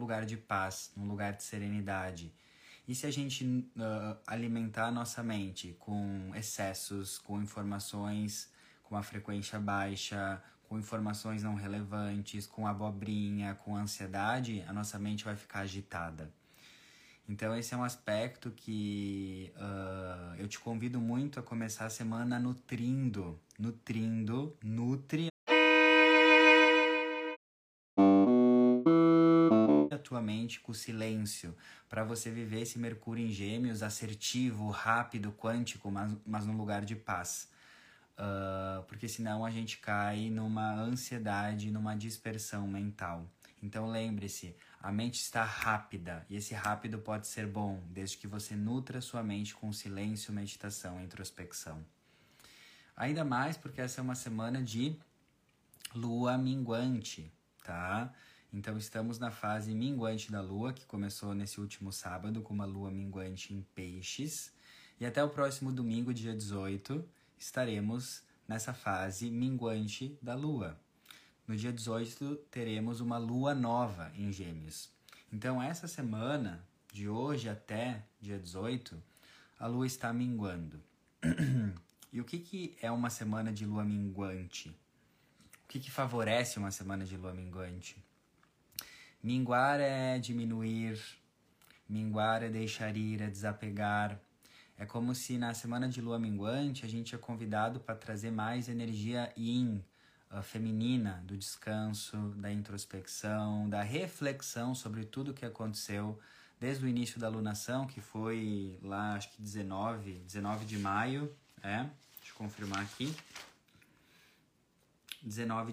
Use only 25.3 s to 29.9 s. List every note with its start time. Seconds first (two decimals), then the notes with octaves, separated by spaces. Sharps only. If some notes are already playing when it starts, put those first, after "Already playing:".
25.48 D#4 B4
27.97 G2
28.26 B2
28.86 E3
29.50 A2
29.68 D2